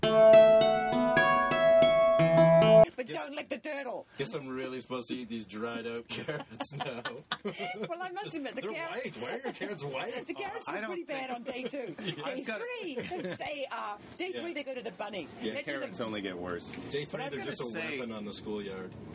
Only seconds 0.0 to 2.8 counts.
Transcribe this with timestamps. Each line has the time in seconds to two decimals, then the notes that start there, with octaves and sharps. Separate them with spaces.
0.03 A3
0.33 E5
0.61 F#5
0.92 B3
1.17 C#5
1.51 E5
1.82 C#6
2.19 E3
2.37 E4
2.62 A3